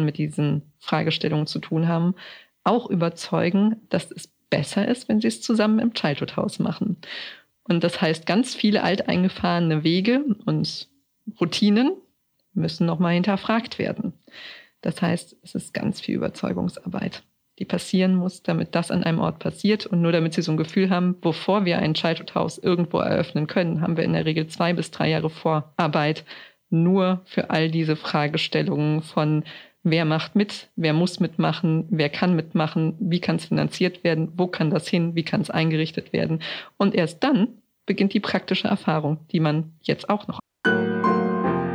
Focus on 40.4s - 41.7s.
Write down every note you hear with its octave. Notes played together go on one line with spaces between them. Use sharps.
A2 F#3 A#3 F#6
A2 F#3 A#3 C6
F2 C3 F3 A#3